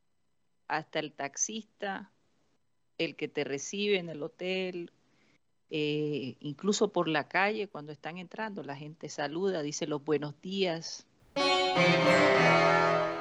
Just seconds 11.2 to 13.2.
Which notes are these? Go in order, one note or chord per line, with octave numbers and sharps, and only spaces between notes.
C#4 F#4
C3 E3 F3
G2 C3 C5
E2 B2